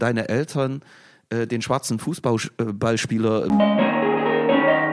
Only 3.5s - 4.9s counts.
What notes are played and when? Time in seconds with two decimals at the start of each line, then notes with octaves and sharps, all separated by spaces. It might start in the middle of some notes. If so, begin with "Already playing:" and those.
Already playing: G#3 C#4
3.60 D#5
3.78 D#3 A#3 C#4 C#5
4.02 G#4
4.17 G#4
4.26 A#4
4.49 D#3 C#4 C#5
4.68 D#5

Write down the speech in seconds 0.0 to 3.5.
deine Eltern äh, den schwarzen Fußballspieler